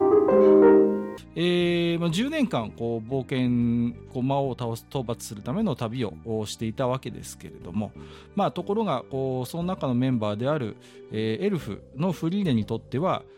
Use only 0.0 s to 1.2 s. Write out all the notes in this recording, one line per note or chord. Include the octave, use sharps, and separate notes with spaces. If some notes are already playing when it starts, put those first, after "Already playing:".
Already playing: D#4 F4 G4
G#4
G#3 D#4 G4 C5
A#4